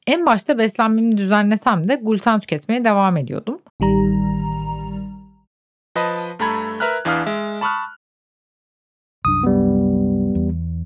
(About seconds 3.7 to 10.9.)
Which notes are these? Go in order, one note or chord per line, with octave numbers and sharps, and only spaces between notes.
A1 D#3 G3 A#5
F3 B4 D#5 A5 B5
G2 A3 A4 A#5 B5 G#6
A#4 B4 E5 A#5 F6 F#6
E2 E3 D4 F5 D#6 F6
G#3 E5
A5 B5 C#6 D#6 F6 F#6
C2 F#2 D4 D#6
G3 B3
E2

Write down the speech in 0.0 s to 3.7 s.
En başta beslenmemi düzenlesem de gluten tüketmeye devam ediyordum.